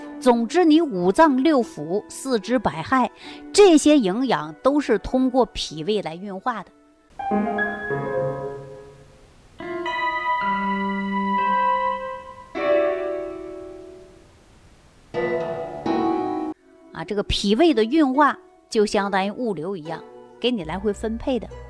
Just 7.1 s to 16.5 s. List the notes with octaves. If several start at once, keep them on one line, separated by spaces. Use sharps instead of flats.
G5
G#3
F5
G#6
C#3
C5
C#3
E4 F4
D#5 B5
G3 F6
C5
E4 F#4 G4 D5
D#2 F3 B3 B4 E5
D2
C4 D#4 E4 F#4 G5 G#5